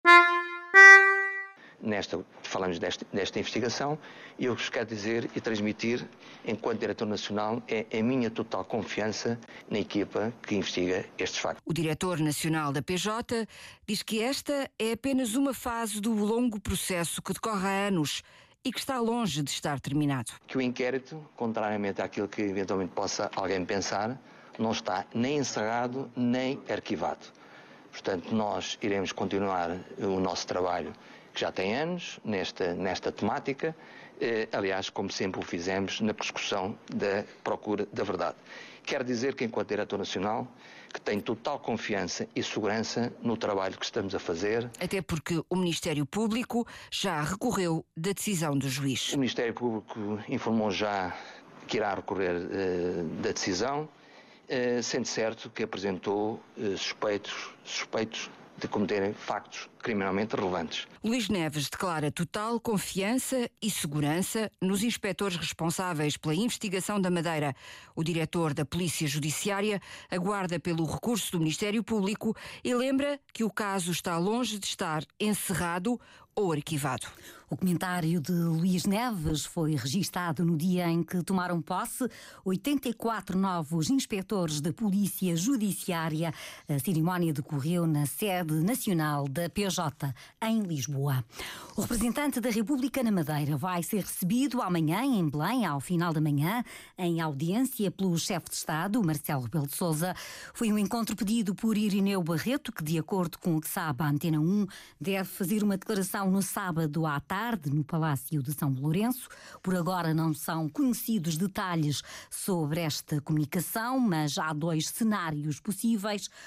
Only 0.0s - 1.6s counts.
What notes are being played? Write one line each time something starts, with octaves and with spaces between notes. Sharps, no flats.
F4
G4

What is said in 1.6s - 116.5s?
nesta, falamos desta, desta investigação, e eu vos quero dizer e transmitir, enquanto Diretor Nacional, é a minha total confiança na equipa que investiga estes factos. O Diretor Nacional da PJ diz que esta é apenas uma fase do longo processo que decorre há anos e que está longe de estar terminado. Que o inquérito, contrariamente àquilo que eventualmente possa alguém pensar, não está nem encerrado nem arquivado. Portanto, nós iremos continuar o nosso trabalho que já tem anos nesta, nesta temática, eh, aliás, como sempre o fizemos na persecução da procura da verdade. Quero dizer que, enquanto Diretor Nacional, que tenho total confiança e segurança no trabalho que estamos a fazer. Até porque o Ministério Público já recorreu da decisão do juiz. O Ministério Público informou já que irá recorrer eh, da decisão, sendo certo que apresentou eh, suspeitos, suspeitos de cometerem factos criminalmente relevantes. Luís Neves declara total confiança e segurança nos inspectores responsáveis pela investigação da Madeira. O diretor da Polícia Judiciária aguarda pelo recurso do Ministério Público e lembra que o caso está longe de estar encerrado ou arquivado. O comentário de Luís Neves foi registado no dia em que tomaram posse 84 novos inspectores da Polícia Judiciária. A cerimónia decorreu na sede nacional da PJ, em Lisboa. O representante da República na Madeira vai ser recebido amanhã em Belém, ao final da manhã, em audiência pelo chefe de Estado, Marcelo Rebelo de Sousa. Foi um encontro pedido por Irineu Barreto, que, de acordo com o que sabe a Antena 1, deve fazer uma declaração no sábado à tarde no Palácio de São Lourenço. Por agora não são conhecidos detalhes sobre esta comunicação, mas há dois cenários possíveis: